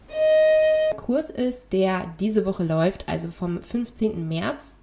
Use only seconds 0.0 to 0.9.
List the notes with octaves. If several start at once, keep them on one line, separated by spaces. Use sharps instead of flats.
D#5